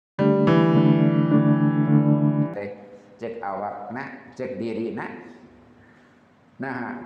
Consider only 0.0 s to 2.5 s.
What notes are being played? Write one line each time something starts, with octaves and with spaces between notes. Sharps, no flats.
D3 G3 A3 D4
E3
D3 A3 D4
D3 A3 D4
D3 A3 D4